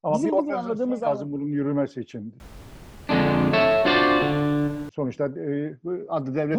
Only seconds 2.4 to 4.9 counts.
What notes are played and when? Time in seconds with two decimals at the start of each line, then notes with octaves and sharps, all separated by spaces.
3.09 F2 D3 G#3 D4
3.53 A4 C#5 E5
3.85 D4 F4 F#4 C5 D5
4.22 D3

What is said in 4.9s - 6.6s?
Sonuçta e, adı devlet.